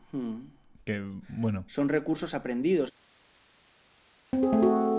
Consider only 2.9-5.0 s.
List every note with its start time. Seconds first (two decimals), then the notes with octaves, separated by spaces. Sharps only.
4.33 C4
4.43 G#4
4.53 A3
4.62 F#4